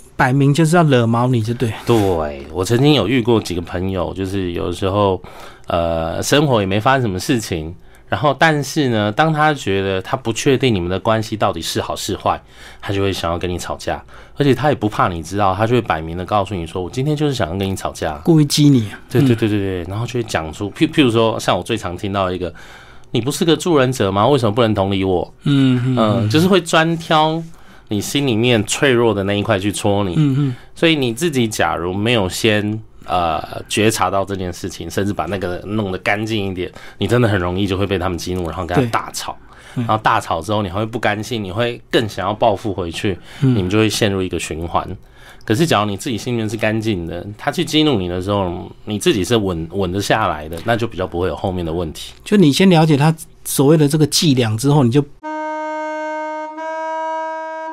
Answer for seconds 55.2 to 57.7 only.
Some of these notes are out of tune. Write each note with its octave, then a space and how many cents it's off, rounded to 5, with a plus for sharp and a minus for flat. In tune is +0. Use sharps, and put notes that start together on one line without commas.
D#4 -10
D#4 +45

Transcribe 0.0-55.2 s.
摆明就是要惹毛你，就对。对我曾经有遇过几个朋友，就是有时候，呃，生活也没发生什么事情，然后但是呢，当他觉得他不确定你们的关系到底是好是坏，他就会想要跟你吵架，而且他也不怕你知道，他就会摆明的告诉你说，我今天就是想要跟你吵架，故意激你。对对对对对，然后就会讲出，譬譬如说，像我最常听到一个，你不是个助人者吗？为什么不能同理我？嗯嗯，就是会专挑。你心里面脆弱的那一块去戳你，嗯嗯，所以你自己假如没有先呃觉察到这件事情，甚至把那个弄得干净一点，你真的很容易就会被他们激怒，然后跟他大吵，然后大吵之后你还会不甘心，你会更想要报复回去，你们就会陷入一个循环。可是假如你自己心里面是干净的，他去激怒你的时候，你自己是稳稳得下来的，那就比较不会有后面的问题。就你先了解他所谓的这个伎俩之后，你就。